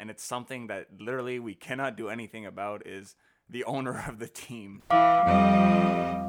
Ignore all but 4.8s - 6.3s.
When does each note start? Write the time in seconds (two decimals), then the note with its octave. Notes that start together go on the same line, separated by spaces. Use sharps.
4.90 E3 F5 D6
5.27 F2 G3 D#5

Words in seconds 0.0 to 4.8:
and it's something that literally we cannot do anything about, is the owner of the team.